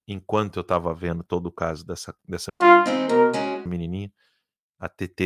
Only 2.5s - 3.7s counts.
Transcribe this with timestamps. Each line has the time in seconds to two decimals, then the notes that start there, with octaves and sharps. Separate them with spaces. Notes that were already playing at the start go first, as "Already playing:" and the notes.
2.61 G2 F4
2.86 E3 G#3 C4 D#4
3.09 B2 A#4
3.33 G#3 C#4 F#4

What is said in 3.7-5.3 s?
menininha, a TT